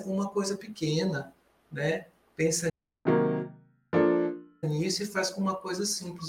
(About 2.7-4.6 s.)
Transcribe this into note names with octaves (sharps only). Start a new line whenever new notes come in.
C3 D#3 F#3 A#3
F3 A#3 D4 F4 A4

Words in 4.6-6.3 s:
nisso e faz com uma coisa simples,